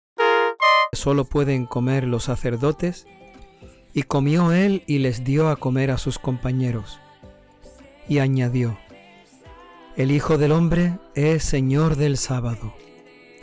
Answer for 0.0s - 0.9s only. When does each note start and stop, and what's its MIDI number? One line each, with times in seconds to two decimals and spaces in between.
0.19 0.49 65
0.19 0.49 68
0.19 0.49 70
0.61 0.83 74
0.61 0.83 75
0.61 0.83 84